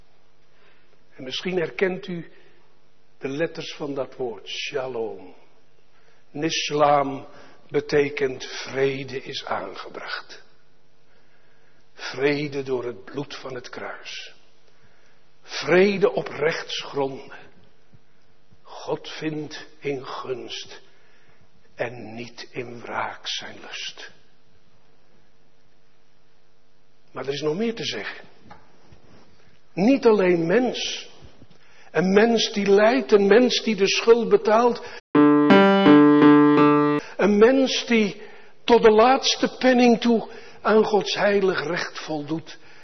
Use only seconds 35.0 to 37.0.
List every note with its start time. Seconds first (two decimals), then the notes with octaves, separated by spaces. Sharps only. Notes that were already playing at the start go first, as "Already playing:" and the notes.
35.15 D3
35.50 G3
35.86 D3
36.22 D3
36.57 D3